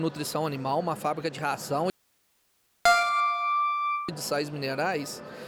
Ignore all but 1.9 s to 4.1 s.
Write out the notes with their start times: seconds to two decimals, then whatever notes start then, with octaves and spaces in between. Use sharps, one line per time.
2.85 F5 D6